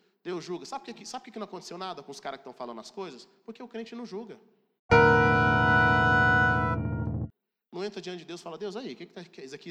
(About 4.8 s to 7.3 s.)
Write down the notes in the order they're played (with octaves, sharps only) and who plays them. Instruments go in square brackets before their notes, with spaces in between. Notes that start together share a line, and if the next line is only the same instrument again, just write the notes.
[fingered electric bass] E1 A2 D3 [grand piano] A#4 [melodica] B4 E5 [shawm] F#5